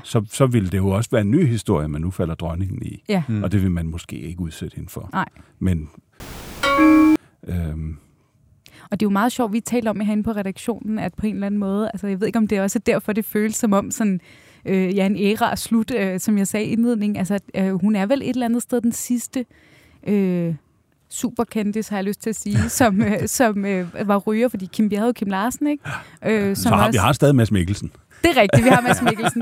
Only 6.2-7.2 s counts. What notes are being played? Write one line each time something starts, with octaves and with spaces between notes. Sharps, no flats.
C#4
D#4 D7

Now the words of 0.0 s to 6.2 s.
så, så ville det jo også være en ny historie, man nu falder dronningen i. Ja. Mm. Og det vil man måske ikke udsætte hende for. Nej. Men